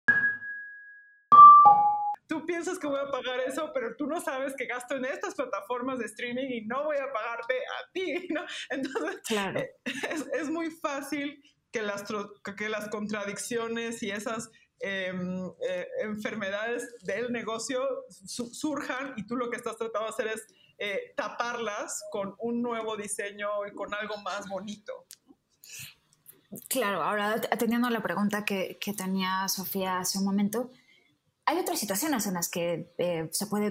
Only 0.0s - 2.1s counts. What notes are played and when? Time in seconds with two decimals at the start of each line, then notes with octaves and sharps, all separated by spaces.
0.08 G#6
1.32 D6
1.65 G#5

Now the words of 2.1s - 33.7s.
tú piensas que voy a pagar eso, pero tú no sabes que gasto en estas plataformas de streaming y no voy a pagarte a ti, ¿no? Entonces, claro. Es, es muy fácil que las, que las contradicciones y esas Em, eh, enfermedades del negocio surjan y tú lo que estás tratando de hacer es eh, taparlas con un nuevo diseño y con algo más bonito. Claro, ahora atendiendo a la pregunta que, que tenía Sofía hace un momento, hay otras situaciones en las que eh, se puede